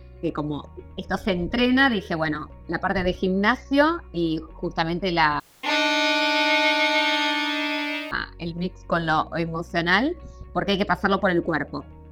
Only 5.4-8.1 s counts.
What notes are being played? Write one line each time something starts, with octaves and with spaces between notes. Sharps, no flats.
D4 D#4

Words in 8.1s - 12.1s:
el mix con lo emocional, porque hay que pasarlo por el cuerpo.